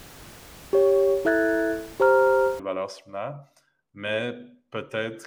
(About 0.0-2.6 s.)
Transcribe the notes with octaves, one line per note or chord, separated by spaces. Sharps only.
G4 C#5
E4 A4 E5 F#6 G#6 A6
G4 C5 A#5 F6